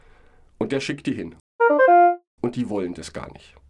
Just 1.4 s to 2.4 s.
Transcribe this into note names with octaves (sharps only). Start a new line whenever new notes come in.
A#4
D4
C5
F4